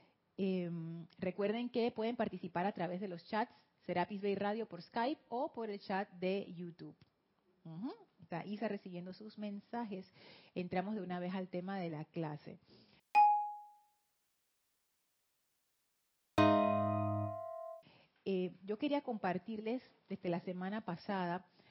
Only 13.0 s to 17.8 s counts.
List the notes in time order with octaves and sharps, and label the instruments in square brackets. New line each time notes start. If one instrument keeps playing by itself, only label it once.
[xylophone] G#5
[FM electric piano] G#2 D#4 D#6 [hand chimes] E5 F5 C6